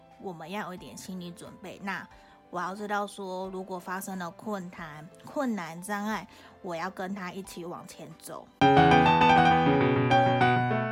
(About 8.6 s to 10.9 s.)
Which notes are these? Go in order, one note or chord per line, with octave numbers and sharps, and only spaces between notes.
C#3 G5
E2 F#5
B3 G5
E2 A5
B3 A5
G5
E2 F#5
G5
B3
C#3
B2
B2
C#4 G5
B2
B2 F#5
B2
A3